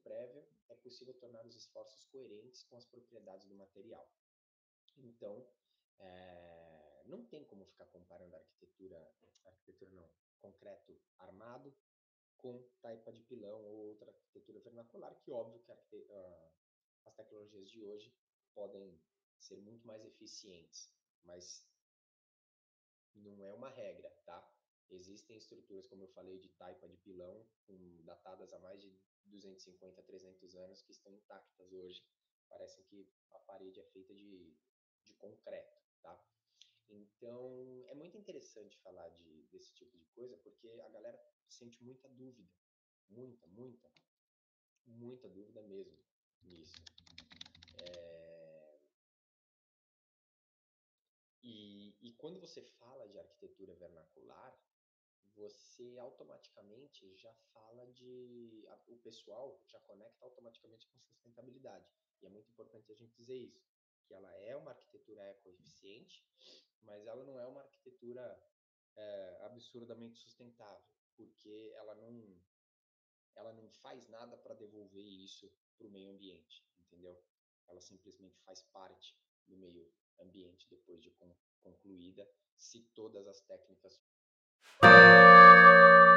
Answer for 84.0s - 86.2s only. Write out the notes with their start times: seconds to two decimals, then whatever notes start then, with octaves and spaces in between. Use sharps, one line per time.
84.83 F3 A#3 C#5 D5 D6 D#6 G6 A6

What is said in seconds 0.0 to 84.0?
prévio é possível tornar os esforços coerentes com as propriedades do material. Então, é, não tem como ficar comparando arquitetura, arquitetura não, concreto armado com taipa de pilão ou outra arquitetura vernacular, que óbvio que as tecnologias de hoje podem ser muito mais eficientes, mas não é uma regra, tá? Existem estruturas, como eu falei, de taipa de pilão, datadas há mais de 250, 300 anos, que estão intactas hoje. Parece que a parede é feita de, de concreto, tá? Então, é muito interessante falar de, desse tipo de coisa, porque a galera sente muita dúvida. Muita, muita, muita dúvida mesmo nisso. É... E, e quando você fala de arquitetura vernacular, você automaticamente já fala de. O pessoal já conecta automaticamente com sustentabilidade. E é muito importante a gente dizer isso, que ela é uma arquitetura ecoeficiente, mas ela não é uma arquitetura é, absurdamente sustentável, porque ela não, ela não faz nada para devolver isso para o meio ambiente, entendeu? Ela simplesmente faz parte do meio ambiente depois de concluída, se todas as técnicas